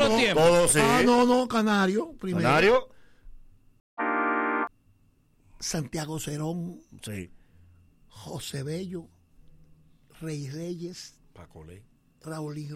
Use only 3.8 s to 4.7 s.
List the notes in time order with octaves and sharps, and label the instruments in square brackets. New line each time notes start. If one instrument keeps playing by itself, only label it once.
[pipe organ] A#3 D4 D#4 F4 G4 A#4